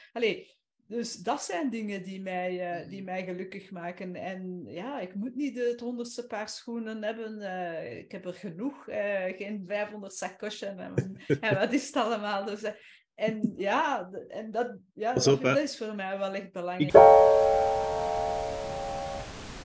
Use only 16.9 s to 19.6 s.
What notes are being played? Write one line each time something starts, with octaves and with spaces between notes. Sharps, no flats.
A4 C#5 D#5 F5 G5 A#5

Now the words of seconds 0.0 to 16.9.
Allee, dus dat zijn dingen die mij, die mij gelukkig maken. En ja, ik moet niet het honderdste paar schoenen hebben. ik heb er genoeg. geen 500 sacochen. En, en wat is het allemaal? Dus en ja, en dat, ja, dat, is voor mij wel echt belangrijk.